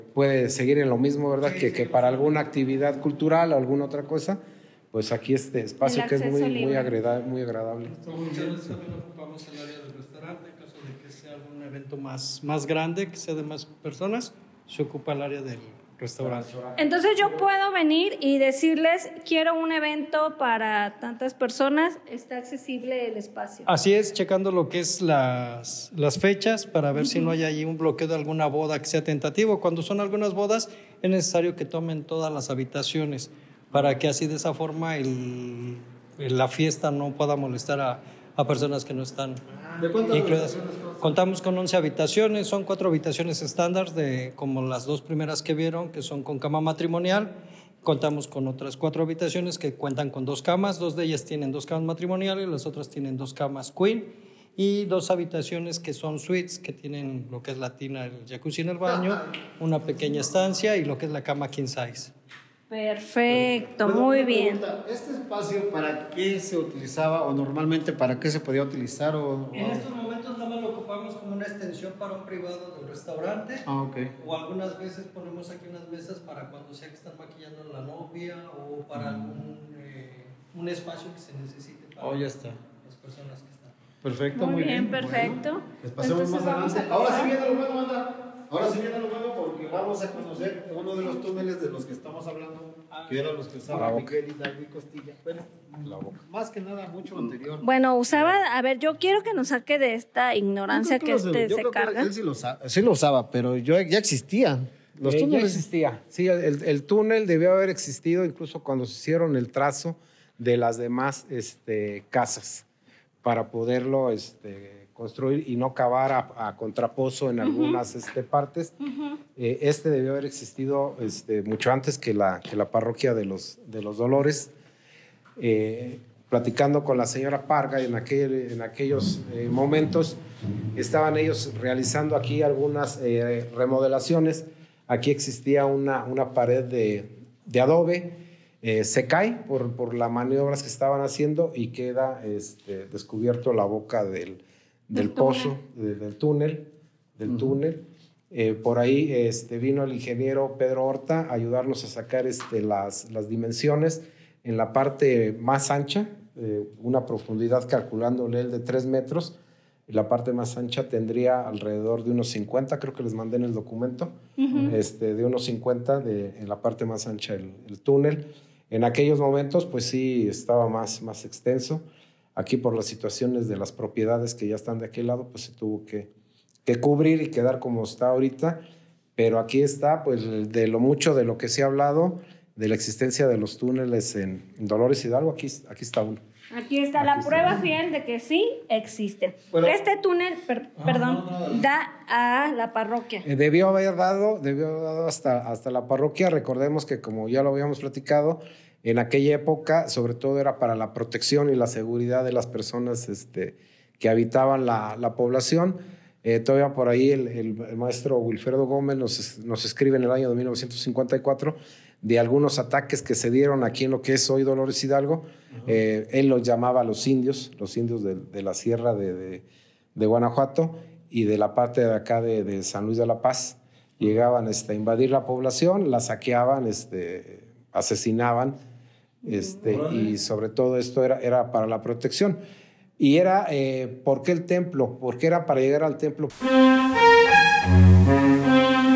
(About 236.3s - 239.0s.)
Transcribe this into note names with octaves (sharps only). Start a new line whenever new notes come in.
C4
A#4
G#5
F#2
C#3
C4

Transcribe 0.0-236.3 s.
puede seguir en lo mismo, ¿verdad? que, que para alguna actividad cultural o alguna otra cosa, pues aquí este espacio que es muy, muy, agrada- muy agradable. Muchas veces también ocupamos el área del restaurante, en caso de que sea algún evento más, más grande, que sea de más personas, se ocupa el área del restaurante. Entonces yo puedo venir y decirles, quiero un evento para tantas personas, está accesible el espacio. Así es, checando lo que es las, las fechas para ver si no hay ahí un bloqueo de alguna boda que sea tentativo. Cuando son algunas bodas, es necesario que tomen todas las habitaciones para que así de esa forma el- la fiesta no pueda molestar a, a personas que no están incluidas. Contamos con 11 habitaciones, son cuatro habitaciones estándar, de, como las dos primeras que vieron, que son con cama matrimonial. Contamos con otras cuatro habitaciones que cuentan con dos camas, dos de ellas tienen dos camas matrimoniales, las otras tienen dos camas queen y dos habitaciones que son suites, que tienen lo que es la tina, el jacuzzi en el baño, una pequeña estancia y lo que es la cama king size. Perfecto, Bueno, muy bien. pregunta, ¿Este espacio para qué se utilizaba o normalmente para qué se podía utilizar? O, En estos momentos nada más lo ocupamos como una extensión para un privado del restaurante. Ah, ok. O algunas veces ponemos aquí unas mesas para cuando sea que están maquillando a la novia o para algún eh, un espacio que se necesite para Oh, ya está. las personas que están. Perfecto, Muy muy, bien, bien. perfecto. Bueno, pues pasemos Entonces más adelante. Ahora sí viene lo bueno, banda. Ahora sí viene lo bueno porque vamos a conocer uno de los túneles de los que estamos hablando, que eran los que La boca. Miguel Hidalgo y Costilla. Bueno, más que nada, mucho anterior. Bueno, usaba, a ver, yo quiero que nos saque de esta ignorancia que creo este yo se creo que carga. Él sí lo, usaba, sí lo usaba, pero yo, ya existían. Los Eh, ya túneles. existía. Sí, el, el túnel debió haber existido incluso cuando se hicieron el trazo de las demás este, casas para poderlo este, construir y no cavar a, a contrapozo en algunas este, partes. Eh, este debió haber existido este, mucho antes que la, que la parroquia de los, de los Dolores. Eh, platicando con la señora Parga en, aquel, en aquellos eh, momentos, estaban ellos realizando aquí algunas eh, remodelaciones. Aquí existía una, una pared de, de adobe, eh, se cae por, por las maniobras que estaban haciendo y queda este, descubierto la boca del, del Del pozo, de- del túnel, del túnel. Eh, por ahí este, vino el ingeniero Pedro Horta a ayudarnos a sacar este, las, las dimensiones en la parte más ancha, eh, una profundidad calculándole el de 3 metros. y La parte más ancha tendría alrededor de unos 50, creo que les mandé en el documento, este, de unos 50 de, en la parte más ancha el, el túnel. En aquellos momentos, pues sí, estaba más, más extenso. Aquí por las situaciones de las propiedades que ya están de aquel lado, pues se tuvo que, que cubrir y quedar como está ahorita. Pero aquí está, pues, de lo mucho de lo que se ha hablado, de la existencia de los túneles en, Dolores Hidalgo, aquí, aquí está uno. Aquí está la prueba fiel de que sí existen. Bueno. este túnel, per- perdón, da a la parroquia. Eh, debió haber dado, debió haber dado hasta, hasta la parroquia. Recordemos que, como ya lo habíamos platicado, en aquella época, sobre todo era para la protección y la seguridad de las personas este, que habitaban la, la población. Eh, todavía por ahí el, el- maestro Wilfredo Gómez nos, nos escribe en el año de 1954 de algunos ataques que se dieron aquí en lo que es hoy Dolores Hidalgo. Eh, él los llamaba los indios, los indios de, de la sierra de, de- de Guanajuato y de la parte de acá de, de San Luis de la Paz. Llegaban este, a invadir la población, la saqueaban, este, asesinaban este, y sobre todo esto era, era para la protección. Y era, eh, ¿por qué el templo? ¿Por qué era para llegar al templo?